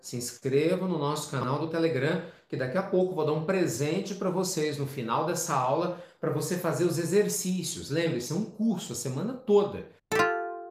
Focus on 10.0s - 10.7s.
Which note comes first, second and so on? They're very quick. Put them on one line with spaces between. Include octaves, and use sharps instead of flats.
A4 G4 F4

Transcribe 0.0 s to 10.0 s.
Se inscreva no nosso canal do Telegram, que daqui a pouco vou dar um presente para vocês no final dessa aula para você fazer os exercícios. Lembre-se, é um curso a semana toda.